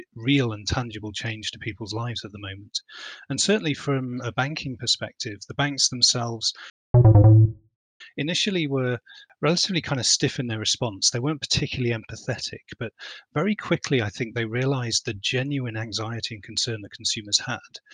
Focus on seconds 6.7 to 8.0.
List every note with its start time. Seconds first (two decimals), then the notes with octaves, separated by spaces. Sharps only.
6.94 B2
7.05 A2
7.15 G#2
7.24 A2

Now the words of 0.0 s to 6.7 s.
real and tangible change to people's lives at the moment. And certainly from a banking perspective, the banks themselves